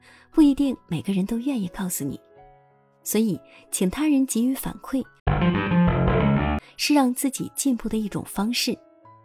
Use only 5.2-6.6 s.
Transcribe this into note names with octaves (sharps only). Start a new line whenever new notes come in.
G1
F3
G2
F3
F1
F1
C#2
D2